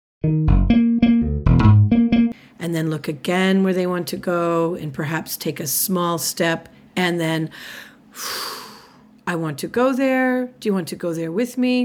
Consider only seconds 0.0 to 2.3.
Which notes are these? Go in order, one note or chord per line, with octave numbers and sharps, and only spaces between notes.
D#3
F#1
A#3
A#3
D2
E1
G#2
A#3
A#3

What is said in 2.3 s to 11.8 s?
and then look again where they want to go and perhaps take a small step and then I want to go there. Do you want to go there with me?